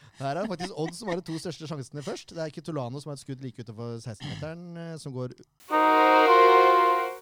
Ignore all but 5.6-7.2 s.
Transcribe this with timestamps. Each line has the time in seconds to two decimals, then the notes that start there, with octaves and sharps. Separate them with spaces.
5.72 D#4 F#4 A#4 C5
6.27 F4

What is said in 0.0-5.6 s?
det faktisk Odd som har de to største sjansene først. Det er Kitolano som har et skudd like utenfor 16-meteren, eh, som går